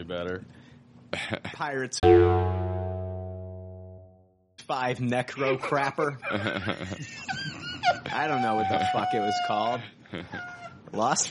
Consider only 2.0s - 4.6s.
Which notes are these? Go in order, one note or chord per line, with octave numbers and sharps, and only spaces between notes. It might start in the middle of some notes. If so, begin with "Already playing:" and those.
F#2 F4 A4 F#5